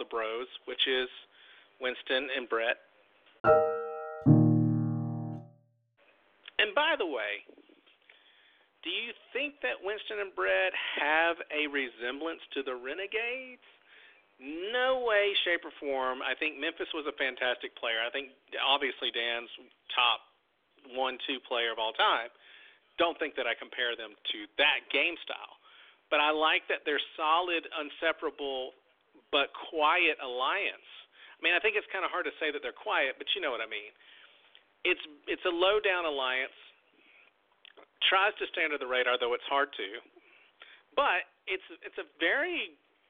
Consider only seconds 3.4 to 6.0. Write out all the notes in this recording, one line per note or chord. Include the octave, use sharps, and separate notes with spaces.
A#4 D#5 G5 E6 F6
A#2 D#3